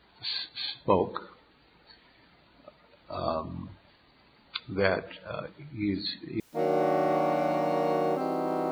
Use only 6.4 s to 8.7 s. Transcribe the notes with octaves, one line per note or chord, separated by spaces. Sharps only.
D#3 F#3 A#3 D4 F#4
E3 G3 C4 D#4 F#4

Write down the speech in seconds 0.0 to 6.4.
spoke um, that uh, he's,